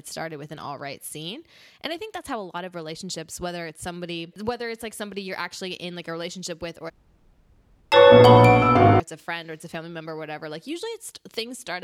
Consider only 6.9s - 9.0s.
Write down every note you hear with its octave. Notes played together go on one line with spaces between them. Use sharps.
B4 C#5 A5 C#6 A6 C7
A#1 B2
F#5 B5 G7
D7
E6
G#1 F#4 F5